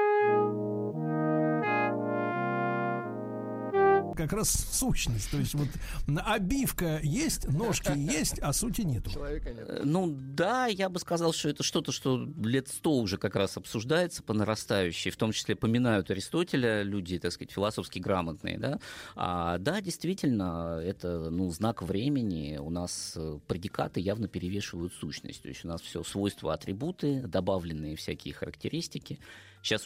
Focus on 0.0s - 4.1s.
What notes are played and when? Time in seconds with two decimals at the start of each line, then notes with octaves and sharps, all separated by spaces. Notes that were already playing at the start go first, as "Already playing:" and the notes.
Already playing: G#4
0.22 A#2 G#3 D#4
0.92 D#3 A#3 D#4
1.62 A#2 G#3 D4 F4 G#4
1.98 F4
2.32 C3 G3 A#3
3.02 A#2 G#3 C4 D#4
3.72 G2 D#3 G3 D4 F4 G4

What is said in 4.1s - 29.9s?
как раз сущность. То есть вот обивка есть, ножки есть, а сути нету. Человека нет. Э, Ну да, я бы сказал, что это что-то, что лет сто уже как раз обсуждается по нарастающей, в том числе поминают Аристотеля, люди, так сказать, философски грамотные, да. А, да, действительно, это ну, знак времени, у нас э, предикаты явно перевешивают сущность, то есть у нас все свойства, атрибуты, добавленные всякие характеристики. Сейчас